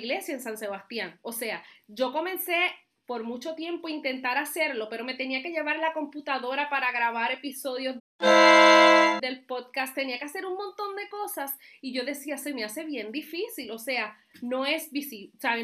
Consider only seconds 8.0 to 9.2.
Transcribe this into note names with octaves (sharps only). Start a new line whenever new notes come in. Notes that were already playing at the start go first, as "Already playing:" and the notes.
G#3 E4 C5 F5 A5 C7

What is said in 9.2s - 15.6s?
del podcast, tenía que hacer un montón de cosas y yo decía, se me hace bien difícil, o sea, no es ¿sabes?